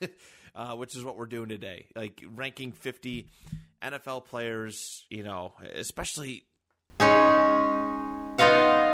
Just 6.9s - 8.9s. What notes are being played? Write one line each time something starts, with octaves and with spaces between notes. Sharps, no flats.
G#3 C#4 D#4 G#4
B3 D#4 F4 D#5 F5 F#5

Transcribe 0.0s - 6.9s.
uh, which is what we're doing today. Like ranking 50 NFL players, you know, especially